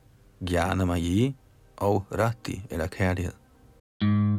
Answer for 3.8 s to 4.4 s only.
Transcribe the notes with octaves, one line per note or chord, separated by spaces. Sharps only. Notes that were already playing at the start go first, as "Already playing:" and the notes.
G#2